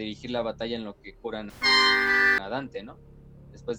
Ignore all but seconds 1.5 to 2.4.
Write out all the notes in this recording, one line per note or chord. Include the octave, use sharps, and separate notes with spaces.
B3 D4 G4 A#5 C6
A5 B5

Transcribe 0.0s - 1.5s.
dirigir la batalla en lo que curan